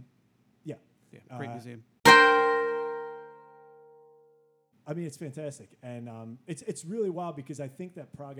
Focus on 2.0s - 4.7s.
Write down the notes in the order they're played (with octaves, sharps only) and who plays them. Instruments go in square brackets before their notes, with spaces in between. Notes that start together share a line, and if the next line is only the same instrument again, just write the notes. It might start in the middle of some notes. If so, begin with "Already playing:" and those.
[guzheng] A#4 C5 G5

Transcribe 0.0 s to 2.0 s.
Um, yeah, yeah, great uh, museum.